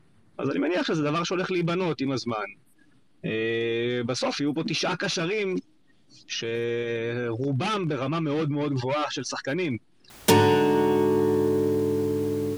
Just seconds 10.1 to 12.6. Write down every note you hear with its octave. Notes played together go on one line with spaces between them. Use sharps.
G#2 D3 F#4 A#5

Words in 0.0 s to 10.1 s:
אז אני מניח שזה דבר שהולך להיבנות עם הזמן. אה, בסוף יהיו פה תשעה קשרים שרובם ברמה מאוד מאוד גבוהה של שחקנים.